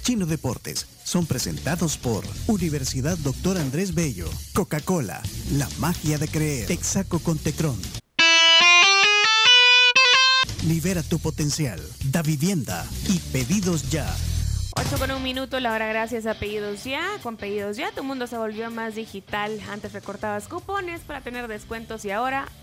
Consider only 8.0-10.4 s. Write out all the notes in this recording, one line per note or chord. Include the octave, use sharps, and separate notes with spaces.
E4
F4
G4
G#4
A4
B4
C5
B4
C5